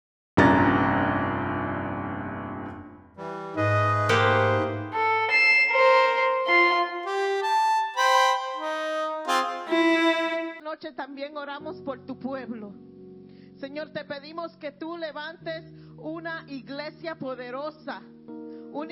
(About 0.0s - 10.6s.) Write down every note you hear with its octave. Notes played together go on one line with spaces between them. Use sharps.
F1 A#1 G2 C#4 A#5 A6
E3 G3
G#2 A3 G#4 B4 D#5
A#3 G4 C5 F#5
A4
C7 E7
A#4 C5
F4 C6
G4
A5
C5 G5 B5
D#4
C4 F4 G#4
E4